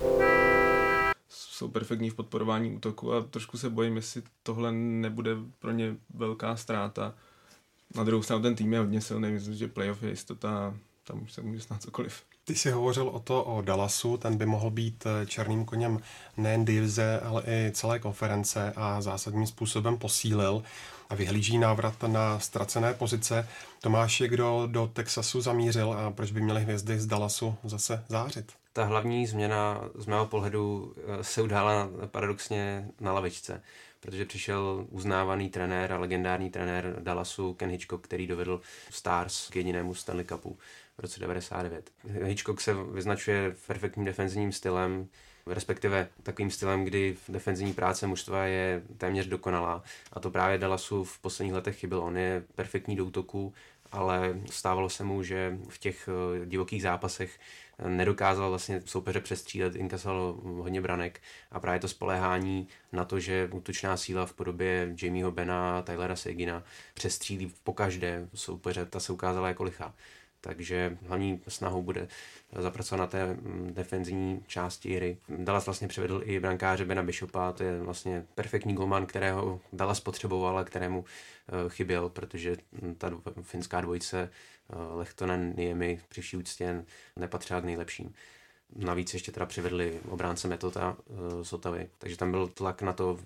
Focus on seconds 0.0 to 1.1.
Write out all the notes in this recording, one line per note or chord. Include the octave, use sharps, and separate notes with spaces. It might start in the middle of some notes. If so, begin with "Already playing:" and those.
Already playing: F2 C3 E3
E4 G4